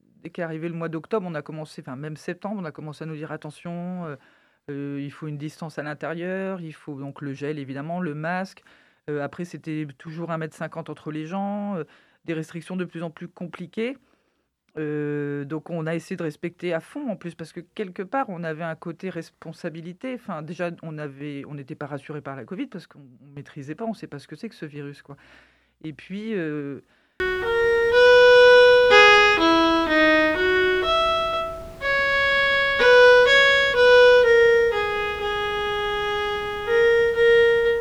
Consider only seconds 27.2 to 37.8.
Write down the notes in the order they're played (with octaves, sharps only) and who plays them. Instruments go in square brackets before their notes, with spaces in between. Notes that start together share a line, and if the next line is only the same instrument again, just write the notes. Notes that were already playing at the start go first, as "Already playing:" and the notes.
Already playing: [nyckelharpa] F#4
A#4
B4
G#4
E4
D#4
F#4
E5
C#5
B4
C#5
B4
A#4
G#4
G#4
A#4
A#4